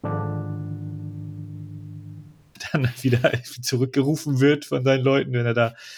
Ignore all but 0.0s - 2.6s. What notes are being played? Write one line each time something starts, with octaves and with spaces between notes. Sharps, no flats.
G#2 D3 D#3 F3 D4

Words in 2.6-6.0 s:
dann wieder zurückgerufen wird von seinen Leuten, wenn er da